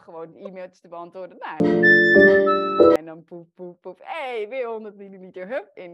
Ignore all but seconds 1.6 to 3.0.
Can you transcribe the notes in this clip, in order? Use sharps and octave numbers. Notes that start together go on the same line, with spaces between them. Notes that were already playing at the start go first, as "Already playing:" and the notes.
Already playing: F3 A3 D4 F4 A4
A6
G3 D4 G4 D5
E6
E4 B4 D5